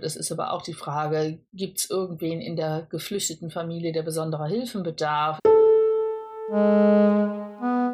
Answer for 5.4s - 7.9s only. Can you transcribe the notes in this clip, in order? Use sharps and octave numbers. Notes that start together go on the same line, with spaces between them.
A4
G#3
B3